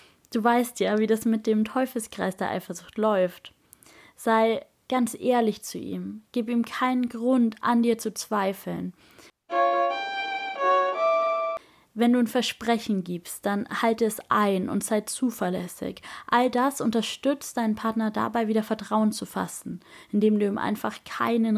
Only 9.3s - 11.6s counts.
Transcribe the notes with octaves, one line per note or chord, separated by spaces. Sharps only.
F4 C#5
G5
F#4 C#5
E5 D6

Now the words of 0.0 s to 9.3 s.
Du weißt ja, wie das mit dem Teufelskreis der Eifersucht läuft. Sei ganz ehrlich zu ihm, gib ihm keinen Grund, an dir zu zweifeln.